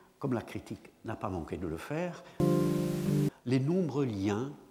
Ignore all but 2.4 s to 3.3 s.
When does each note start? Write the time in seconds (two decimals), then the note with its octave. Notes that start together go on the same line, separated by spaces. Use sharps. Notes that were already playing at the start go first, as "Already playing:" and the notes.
Already playing: D3 F3 G3 F4
3.06 D3 G3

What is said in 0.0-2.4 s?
comme la critique n'a pas manqué de le faire,